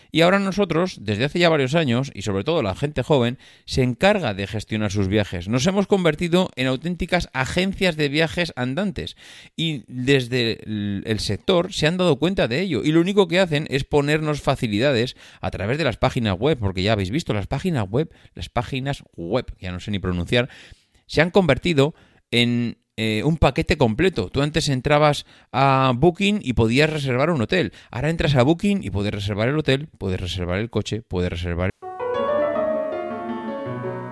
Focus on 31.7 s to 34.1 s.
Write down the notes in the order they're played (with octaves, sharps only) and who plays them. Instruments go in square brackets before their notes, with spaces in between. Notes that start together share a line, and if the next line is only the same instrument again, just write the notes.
[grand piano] F#4
[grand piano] A#4 [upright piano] B4
[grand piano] A3 [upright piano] C#5
[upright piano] D5
[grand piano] D4 [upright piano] E5
[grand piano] A3 [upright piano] D#5
[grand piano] C#4
F4
A3
A3
C#4
B2
F#3